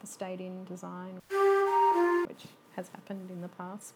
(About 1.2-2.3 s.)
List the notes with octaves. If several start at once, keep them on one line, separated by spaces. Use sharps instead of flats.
G4
A#5
F4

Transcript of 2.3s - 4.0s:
which has happened in the past.